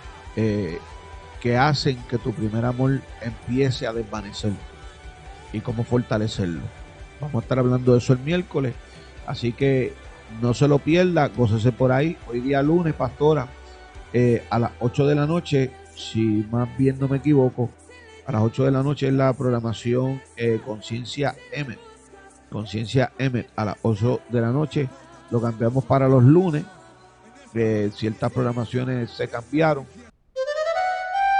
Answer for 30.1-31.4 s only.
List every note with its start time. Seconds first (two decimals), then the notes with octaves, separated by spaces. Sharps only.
30.36 C5
30.46 D5
30.55 D#5
30.65 E5
30.75 F#5
31.13 G5